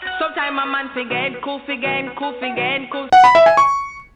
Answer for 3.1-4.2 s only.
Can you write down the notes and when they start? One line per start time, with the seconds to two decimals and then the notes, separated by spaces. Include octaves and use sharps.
3.12 F#5
3.24 B5
3.35 E5
3.46 G#5
3.57 C#6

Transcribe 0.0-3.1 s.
Sometimes a man forget, cool again, cool again, cool.